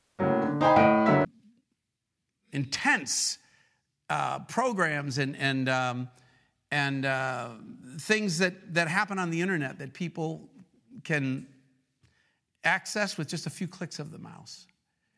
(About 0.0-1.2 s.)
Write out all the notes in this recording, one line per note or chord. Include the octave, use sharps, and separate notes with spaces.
A2 C#3 F#3 A#3
D3
D#4 C5 G5 G#5 A#5 B5
A2 D#5 F#5 D7
F#1 D3 F#3 E5 E6 B6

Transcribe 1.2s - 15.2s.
intense uh, programs and, and, um, and uh, things that, that happen on the internet that people can access with just a few clicks of the mouse.